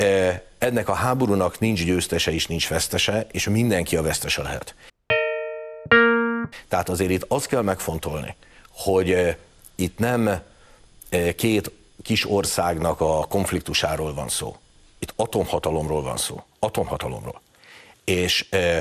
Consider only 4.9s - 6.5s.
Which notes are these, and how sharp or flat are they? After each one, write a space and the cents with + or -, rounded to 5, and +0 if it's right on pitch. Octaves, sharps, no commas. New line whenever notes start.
A#4 -40 D#5 +0
A#3 -5 A#4 +0 A#5 +0